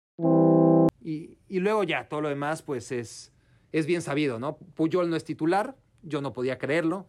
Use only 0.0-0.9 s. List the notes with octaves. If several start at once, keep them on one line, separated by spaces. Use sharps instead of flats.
E3 G3 C4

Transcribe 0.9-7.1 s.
Y, y luego ya, todo lo demás, pues es, es bien sabido, ¿no? Puyol no es titular, yo no podía creerlo.